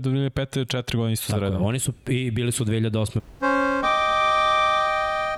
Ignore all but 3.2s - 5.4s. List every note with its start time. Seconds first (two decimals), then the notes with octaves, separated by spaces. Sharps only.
3.42 C#4 C5
3.83 D#5 G5 D6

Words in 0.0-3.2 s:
do 2005. četiri godine isto za Tako je, redom. oni su i bili su 2008.